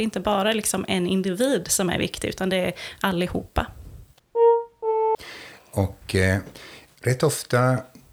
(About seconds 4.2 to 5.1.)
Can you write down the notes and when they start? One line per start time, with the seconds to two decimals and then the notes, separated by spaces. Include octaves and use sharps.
4.35 A#4
4.83 A4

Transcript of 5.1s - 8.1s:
Och eh, rätt ofta